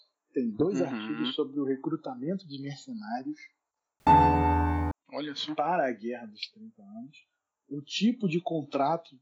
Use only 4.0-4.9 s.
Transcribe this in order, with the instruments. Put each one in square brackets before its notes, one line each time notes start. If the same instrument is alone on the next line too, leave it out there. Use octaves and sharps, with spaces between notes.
[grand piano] E2 D3 A5